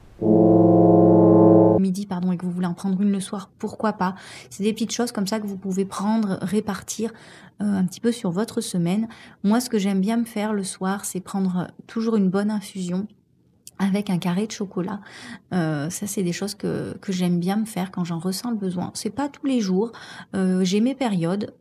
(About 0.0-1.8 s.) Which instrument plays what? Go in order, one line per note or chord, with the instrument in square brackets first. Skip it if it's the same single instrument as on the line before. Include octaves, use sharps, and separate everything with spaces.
[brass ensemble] A2 F3 G#3